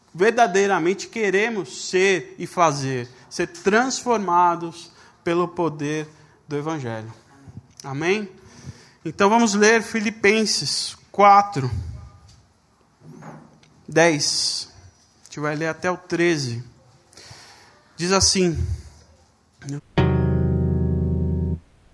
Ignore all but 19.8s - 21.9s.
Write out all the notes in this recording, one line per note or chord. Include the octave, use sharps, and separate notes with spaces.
E2 C3 D#3 F#3